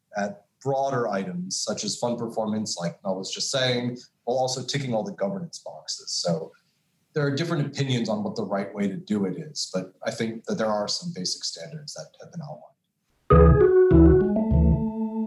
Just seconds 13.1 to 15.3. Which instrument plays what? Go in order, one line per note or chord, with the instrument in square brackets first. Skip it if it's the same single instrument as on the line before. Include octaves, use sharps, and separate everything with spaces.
[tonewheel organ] D2 C#3 E3 G#4
F#4
D2 C#3 E3 E4
F#4
G#3
A3
D2 C#3 E3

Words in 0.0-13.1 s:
at broader items such as fund performance, like Mel was just saying, while also ticking all the governance boxes. So there are different opinions on what the right way to do it is, but I think that there are some basic standards that have been outlined.